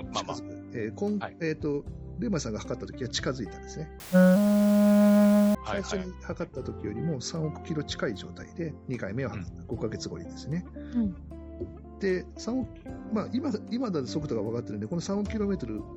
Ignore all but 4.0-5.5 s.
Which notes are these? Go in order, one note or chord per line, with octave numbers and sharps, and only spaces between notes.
F#3
G#3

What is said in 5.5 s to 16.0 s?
最初に測った時よりも3億キロ近い状態で2回目を測った。うん、5ヶ月後にですね。うん、で、3億、まあ今、今だと速度が分かってるんで、この3億キロメートル